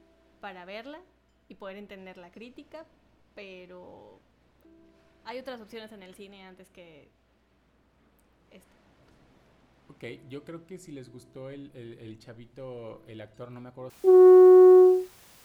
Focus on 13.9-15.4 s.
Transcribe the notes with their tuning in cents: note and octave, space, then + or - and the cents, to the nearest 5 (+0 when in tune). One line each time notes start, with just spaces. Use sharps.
F#4 -10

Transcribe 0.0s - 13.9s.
para verla y poder entender la crítica, pero hay otras opciones en el cine antes que esta. Ok, yo creo que si les gustó el, el, chavito, el actor, no me acuerdo